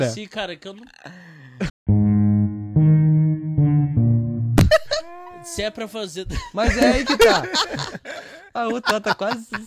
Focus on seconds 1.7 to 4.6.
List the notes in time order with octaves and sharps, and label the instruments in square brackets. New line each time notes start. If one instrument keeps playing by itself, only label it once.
[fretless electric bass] G#2
D#3
D3
A#2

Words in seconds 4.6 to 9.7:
Se é pra fazer. Mas é aí que tá. A outra tá quase.